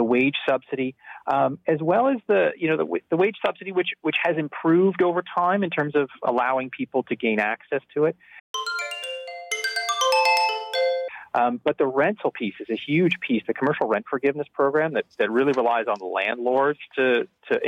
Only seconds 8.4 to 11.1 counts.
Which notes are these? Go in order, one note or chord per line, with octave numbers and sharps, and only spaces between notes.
A4 C6
F6
D5 F5 D7
F7
C5 F7
F5
A4 C7
G6
F5 G6
D6
C5 C6
A5
F5 A5
A5
A4
C5 F5